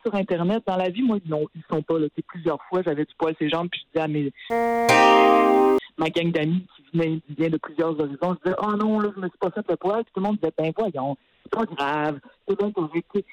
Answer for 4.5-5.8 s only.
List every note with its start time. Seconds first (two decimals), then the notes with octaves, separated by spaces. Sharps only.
4.51 A#3
4.89 C4 D#4 G4